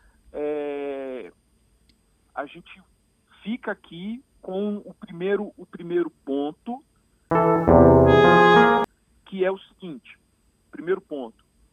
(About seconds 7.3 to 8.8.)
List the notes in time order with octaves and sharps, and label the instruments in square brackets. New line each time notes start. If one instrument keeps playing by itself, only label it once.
[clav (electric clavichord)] E3 A4
E2 C3
[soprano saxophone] G#4
[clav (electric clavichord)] F3
A#3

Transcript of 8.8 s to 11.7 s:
que é o seguinte: primeiro ponto,